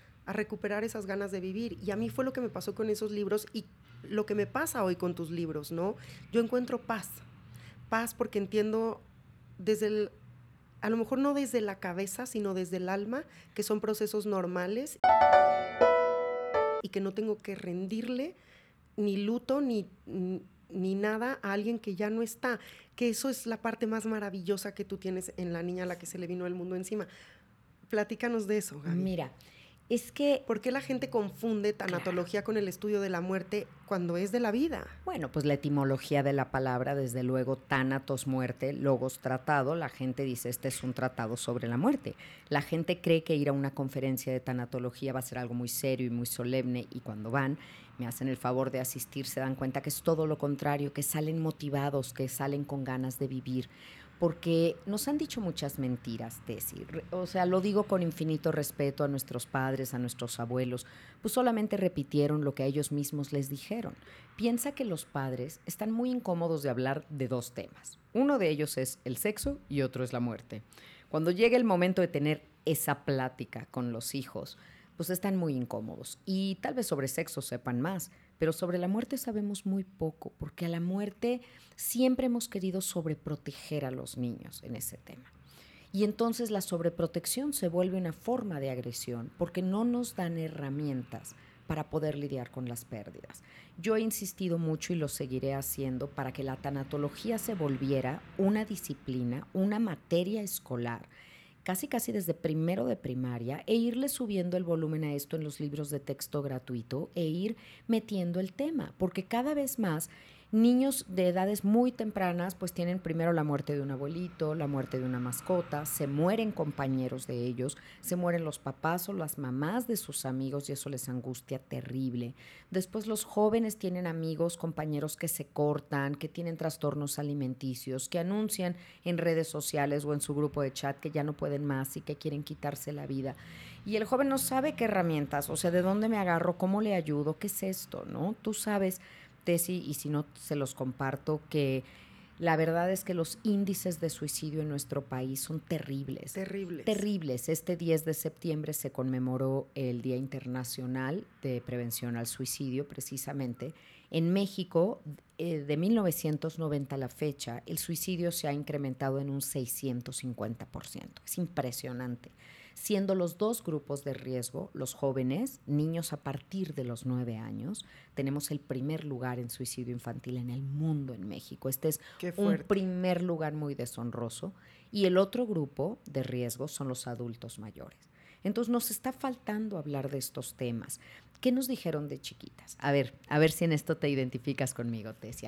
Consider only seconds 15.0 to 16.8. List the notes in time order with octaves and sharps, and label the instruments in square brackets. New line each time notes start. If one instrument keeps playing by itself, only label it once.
[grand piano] F#5
E5 A5
D5 F#5
D5 F#5
B4 E5
A4 D5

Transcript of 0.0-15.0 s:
a recuperar esas ganas de vivir y a mí fue lo que me pasó con esos libros y lo que me pasa hoy con tus libros, ¿no? Yo encuentro paz, paz porque entiendo desde el, a lo mejor no desde la cabeza, sino desde el alma, que son procesos normales